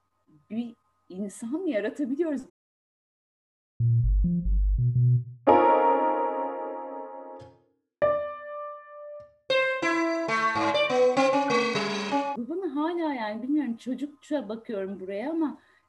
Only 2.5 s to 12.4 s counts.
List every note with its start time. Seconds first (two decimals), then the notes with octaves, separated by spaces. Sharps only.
3.80 A#2
4.04 G1
4.24 F3
4.45 G1
4.78 B2
4.95 B2
5.47 C4 C#4 D#4 F4 A4 A#4
8.02 D5
9.50 C5
9.82 E4
10.28 A3
10.55 G#2
10.74 D5
10.90 B3
11.17 C4
11.33 C#4
11.50 A3
11.75 G3
12.11 C#4